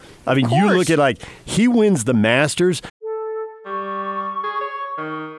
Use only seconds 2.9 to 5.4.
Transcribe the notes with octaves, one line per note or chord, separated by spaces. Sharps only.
A4
G3 C#6
G#4
C#5
D#3